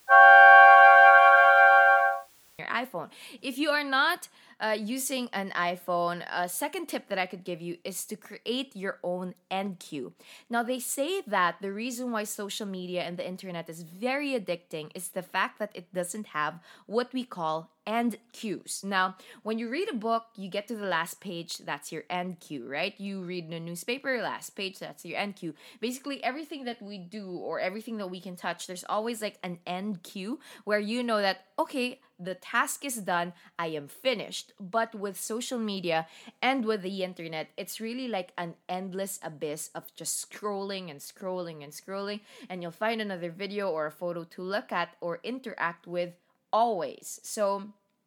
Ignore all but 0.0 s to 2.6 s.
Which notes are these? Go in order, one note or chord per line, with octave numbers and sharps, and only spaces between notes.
C#5 F5 G5